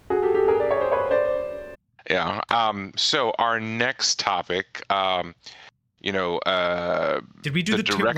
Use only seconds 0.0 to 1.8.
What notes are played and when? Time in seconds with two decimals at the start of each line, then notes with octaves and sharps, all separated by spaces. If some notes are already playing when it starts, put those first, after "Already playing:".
0.10 F#4 G#4
0.22 G4 A4
0.35 G4 A4
0.48 G#4 A#4
0.60 D5
0.71 C#5
0.81 C5
0.92 B4 C#5
1.11 C5 D5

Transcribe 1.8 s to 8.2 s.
Yeah. Um so our next topic um you know uh Did we do The the, director.